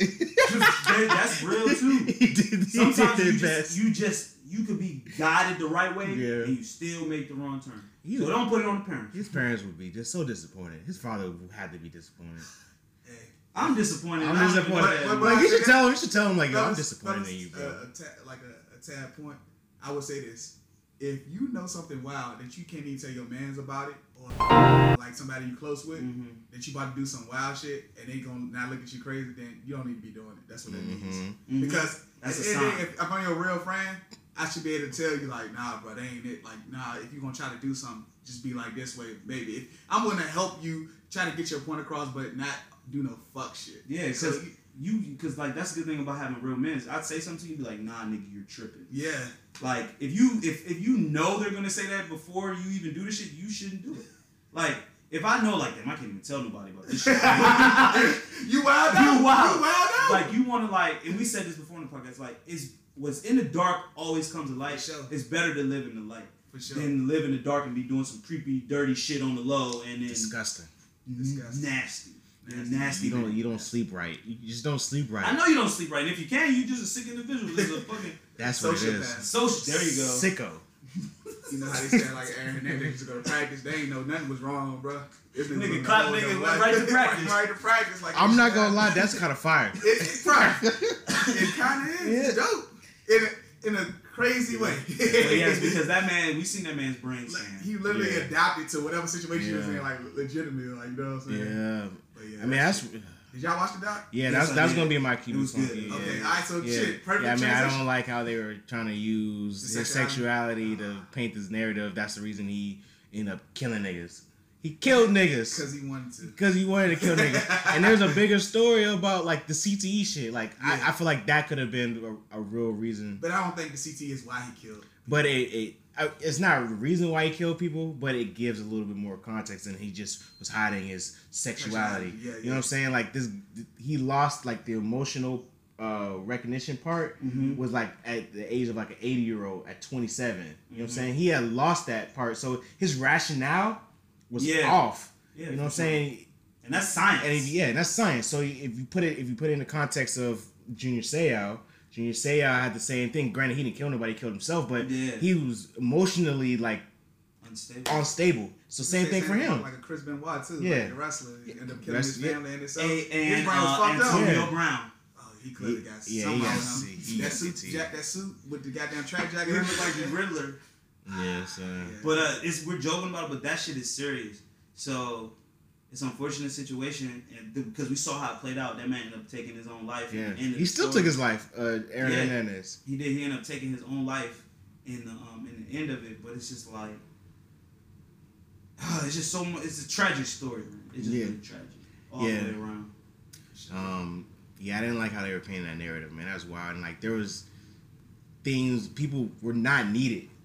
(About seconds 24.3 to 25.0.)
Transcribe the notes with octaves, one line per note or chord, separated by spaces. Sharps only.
C6
F2 C3 D#3 A#3 A#5